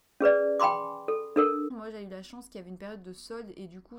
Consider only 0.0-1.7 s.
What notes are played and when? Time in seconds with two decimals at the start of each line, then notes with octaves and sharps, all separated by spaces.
0.20 C#4 G#4 B4 D5
0.60 G5 G#5 B5 C6 D6
1.08 A4
1.36 D4 A4 A#4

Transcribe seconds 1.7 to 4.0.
Moi j'ai eu la chance qu'il y avait une période de solde et du coup